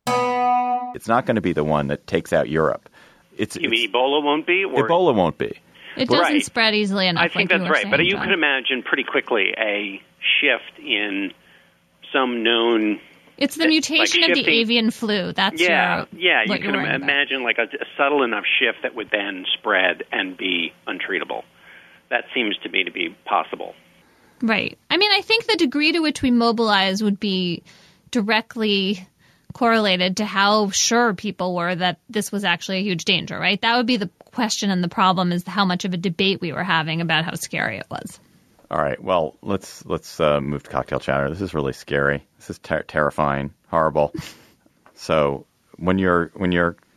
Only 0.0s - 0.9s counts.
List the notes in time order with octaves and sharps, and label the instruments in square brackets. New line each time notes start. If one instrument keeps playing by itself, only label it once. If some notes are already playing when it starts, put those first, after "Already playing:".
[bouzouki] B3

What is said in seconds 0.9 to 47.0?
It's not going to be the one that takes out Europe. It's, You it's- mean Ebola won't be? Or Ebola won't be. it doesn't Right. spread easily enough. I think like you that's were right. But saying, you John. could imagine pretty quickly a shift in some known. It's the eh, like mutation of the avian flu. That's Yeah, your, yeah. You can you're worried im- about. imagine like a, a subtle enough shift that would then spread and be untreatable. That seems to me to be possible. Right. I mean, I think the degree to which we mobilize would be directly correlated to how sure people were that this was actually a huge danger, right? That would be the question and the problem is how much of a debate we were having about how scary it was. All right. Well, let's let's uh, move to cocktail chatter. This is really scary. This is ter- terrifying, horrible. so when you're when you're